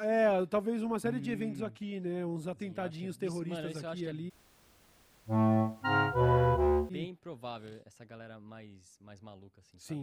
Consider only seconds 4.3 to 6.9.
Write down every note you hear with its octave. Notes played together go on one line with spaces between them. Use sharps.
A2 A3
G#2 C#3 C4 A#5 F6
D#2 B2 B4
D2